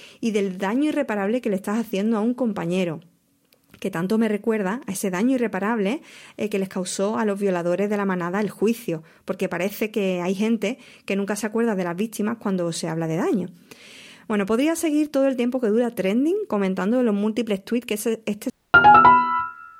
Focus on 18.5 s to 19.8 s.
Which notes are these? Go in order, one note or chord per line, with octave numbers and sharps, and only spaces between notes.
F6
G#5
E6
B5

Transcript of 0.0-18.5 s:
y del daño irreparable que le estás haciendo a un compañero que tanto me recuerda a ese daño irreparable eh, que les causó a los violadores de la manada el juicio, porque parece que hay gente que nunca se acuerda de las víctimas cuando se habla de daño. Bueno, podría seguir todo el tiempo que dura Trending comentando los múltiples tweets que este